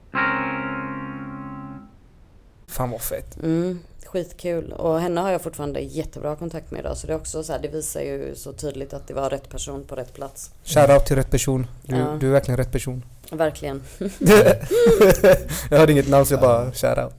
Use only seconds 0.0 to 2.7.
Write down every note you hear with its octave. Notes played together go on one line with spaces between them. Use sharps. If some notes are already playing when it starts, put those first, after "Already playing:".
C#2 C4 C#4 A#4